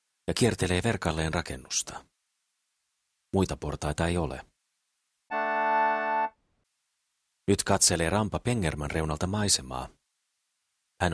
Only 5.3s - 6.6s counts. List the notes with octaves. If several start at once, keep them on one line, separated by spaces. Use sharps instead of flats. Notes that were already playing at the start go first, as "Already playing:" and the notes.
A3 D4 F#5 A5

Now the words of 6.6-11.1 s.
Nyt katselee rampa Pengerman reunalta maisemaa. Hän